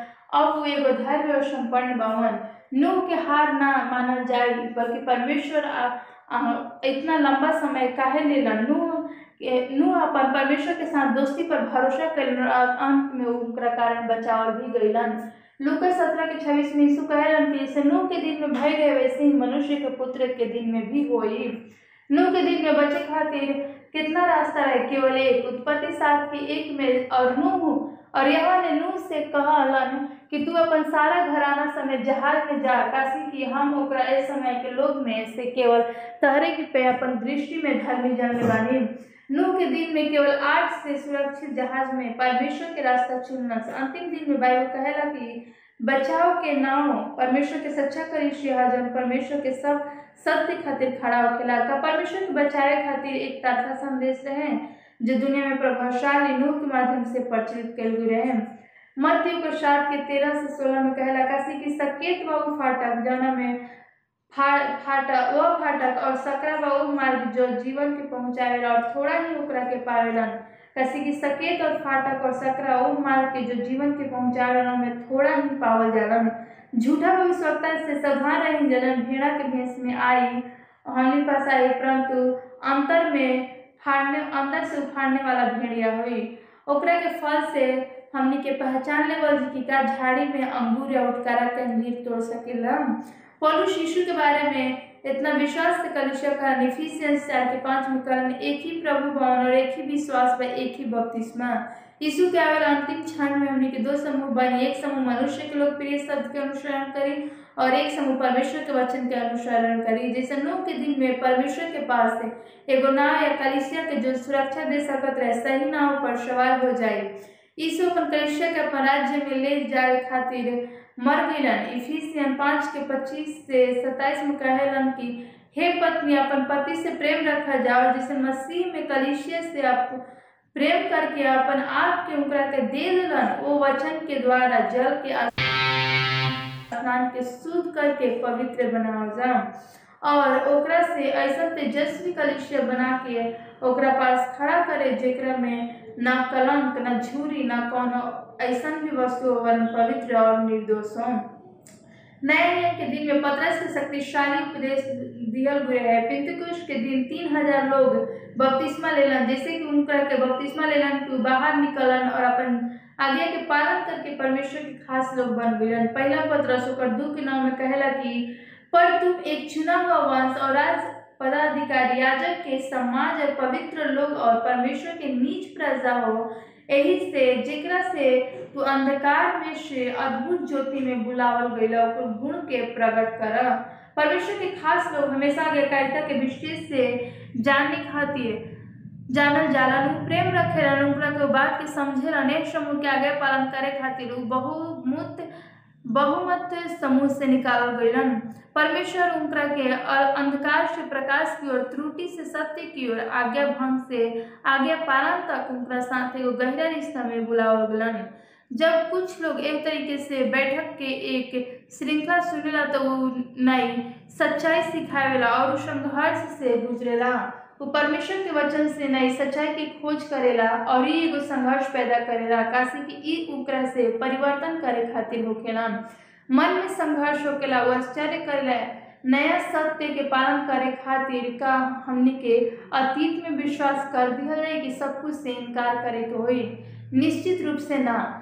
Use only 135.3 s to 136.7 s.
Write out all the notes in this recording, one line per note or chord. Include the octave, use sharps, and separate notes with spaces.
C3 C4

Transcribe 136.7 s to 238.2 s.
स्नान के शुद्ध करके पवित्र बनाओ जाओ। और ओकरा से ऐसा तेजस्वी कलिसिया बना के ओकरा पास खड़ा करे, जेकरा में ना कलंक, ना झूरी, ना कोनो ऐसा भी वस्तु पवित्र और निर्दोष हो। नए के दिन में पतरस के शक्तिशाली उपदेश दियल गए है। पिंतकुश के दिन तीन हज़ार लोग बपतिस्मा लेलन जैसे कि उनका के बपतिस्मा लेलन बाहर निकलन और अपन आज्ञा के पालन करके परमेश्वर के खास लोग बन गए पहला पत्रस ओकर दू के नाम में कहला कि, पर तुम एक चुना हुआ वंश और राज पदाधिकारी, याजक के समाज और पवित्र लोग और परमेश्वर के नीच प्रजा हो। यही से, जेकरा से तू अंधकार में से अद्भुत ज्योति में बुलावल गई गुण के प्रकट कर। परमेश्वर के खास लोग हमेशा आज्ञाकारिता के विशेष से जानने खातिर जानल जाला प्रेम रखे उनका के बात के समझे अनेक समूह के आगे पालन करे खातिर बहुमूत, बहुमत समूह से निकाल गईलन। परमेश्वर उनकरा के अंधकार से प्रकाश की ओर, त्रुटि से सत्य की ओर, आज्ञा भंग से आज्ञा पालन तक उनका साथ एगो गहरा रिश्ता में बुलावल गलन जब कुछ लोग एक तरीके से बैठक के एक श्रृंखला सुनेला तो नई सच्चाई सिखावेला और संघर्ष से गुजरेला। वो परमेश्वर के वचन से नई सच्चाई की खोज करेला और ये एगो संघर्ष पैदा करेला। काशी की ई उकरा से परिवर्तन करे खातिर होखेला मन में संघर्ष होकेला वो आश्चर्य करेला, नया सत्य के पालन करे खातिर का हमने के अतीत में विश्वास कर दिया जाए कि सब कुछ से इनकार करे के हो निश्चित रूप से ना।